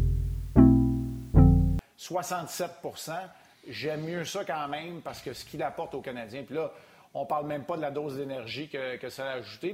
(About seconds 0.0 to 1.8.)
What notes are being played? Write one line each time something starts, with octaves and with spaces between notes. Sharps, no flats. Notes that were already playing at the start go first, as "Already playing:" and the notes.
Already playing: G1 F2 C3
B1 B2 A3 C4 E4
G1 F2 D3 F3 C4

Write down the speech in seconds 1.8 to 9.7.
67% j'aime mieux ça quand même parce que ce qu'il apporte aux Canadiens. Puis là, on parle même pas de la dose d'énergie que, ça a ajouté.